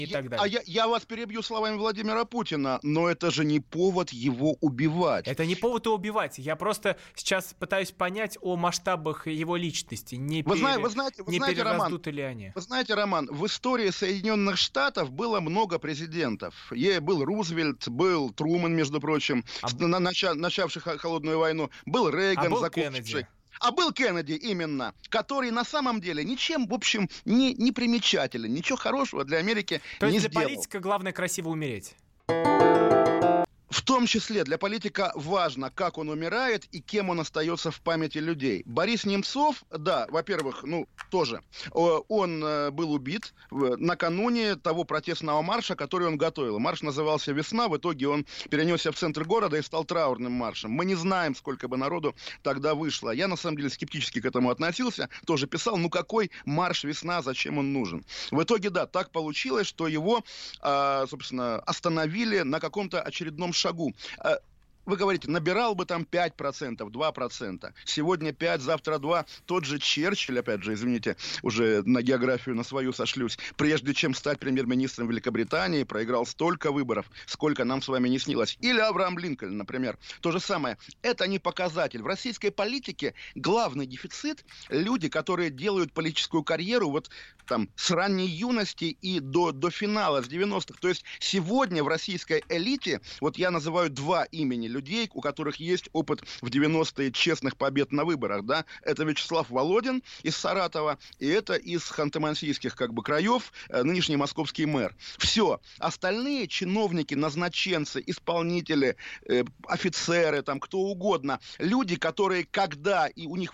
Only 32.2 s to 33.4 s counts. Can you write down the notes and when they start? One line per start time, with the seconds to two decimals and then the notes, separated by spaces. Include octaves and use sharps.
32.29 E3
32.45 D4
32.50 G4
32.59 E3 F4 A4
32.75 A3
32.80 A4
32.90 E3 E4 G4
33.06 E3
33.22 F3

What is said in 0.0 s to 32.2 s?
Роман, и так далее. А я, я вас перебью словами Владимира Путина, но это же не повод его убивать. Это не повод его убивать. Я просто сейчас пытаюсь понять о масштабах его личности. Не, вы, пере... знаете, вы знаете, вы не знаете, Роман, ли они? Вы знаете, Роман, в истории Соединенных Штатов было много президентов. Е, был Рузвельт, был Труман, между прочим, а... на, начав, начавший холодную войну, был Рейган, а был закончивший. А был Кеннеди именно, который на самом деле ничем, в общем, не, не примечателен, ничего хорошего для Америки То не есть сделал. для политика главное красиво умереть?